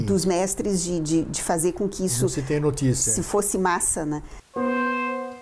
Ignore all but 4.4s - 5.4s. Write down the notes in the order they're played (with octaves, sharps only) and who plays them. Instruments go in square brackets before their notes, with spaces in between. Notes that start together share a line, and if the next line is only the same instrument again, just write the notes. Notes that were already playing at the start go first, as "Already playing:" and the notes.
[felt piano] B3 [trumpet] C5